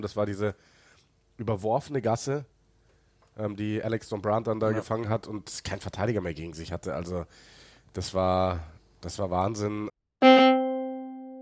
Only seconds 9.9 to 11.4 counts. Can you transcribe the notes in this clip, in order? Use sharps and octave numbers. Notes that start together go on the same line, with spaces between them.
C4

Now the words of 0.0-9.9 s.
Das war diese überworfene Gasse, ähm, die Alex Dombrandt dann da Ja. gefangen hat und kein Verteidiger mehr gegen sich hatte. Also das war, das war Wahnsinn.